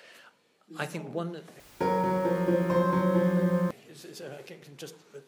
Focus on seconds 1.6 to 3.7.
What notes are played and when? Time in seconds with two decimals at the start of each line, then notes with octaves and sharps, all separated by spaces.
1.80 F#3 A#4
2.03 F#3
2.25 F3
2.48 F3
2.70 F#3 C5
2.93 F#3
3.15 F3
3.37 F3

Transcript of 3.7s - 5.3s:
is, is, uh, I can can just uh,